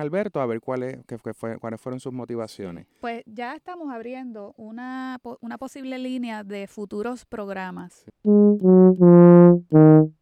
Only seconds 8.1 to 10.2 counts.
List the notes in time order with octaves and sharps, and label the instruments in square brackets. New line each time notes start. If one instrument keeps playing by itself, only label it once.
[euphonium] G#3
F#3
F3
D#3